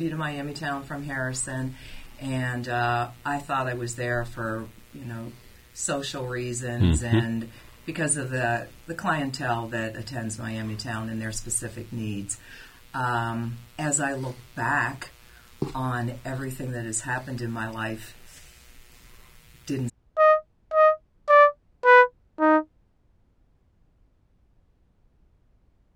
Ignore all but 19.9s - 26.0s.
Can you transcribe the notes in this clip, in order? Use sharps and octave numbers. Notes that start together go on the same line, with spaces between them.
D#5
D#5
D5
B4
D#4